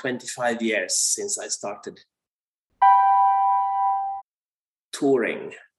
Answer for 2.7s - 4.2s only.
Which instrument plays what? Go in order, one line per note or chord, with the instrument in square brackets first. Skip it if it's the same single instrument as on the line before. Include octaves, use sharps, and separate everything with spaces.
[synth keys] G5 B5